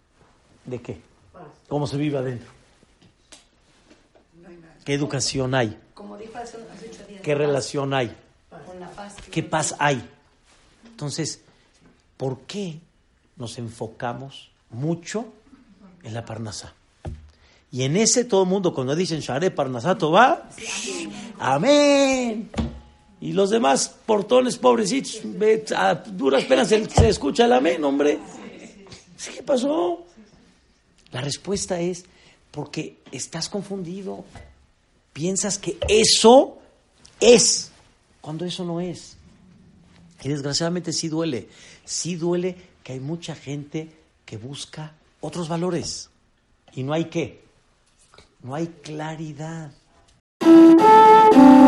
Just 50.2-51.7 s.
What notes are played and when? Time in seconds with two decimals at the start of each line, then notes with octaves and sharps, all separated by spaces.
50.43 E4
50.81 A4
51.33 C4 D4